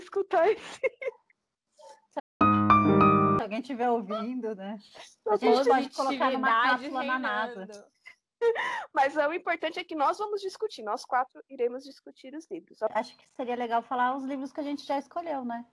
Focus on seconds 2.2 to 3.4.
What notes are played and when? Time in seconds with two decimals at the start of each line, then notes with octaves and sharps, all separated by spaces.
2.41 G#2 D#6
2.70 D6
2.85 D#3 G3
3.01 D#6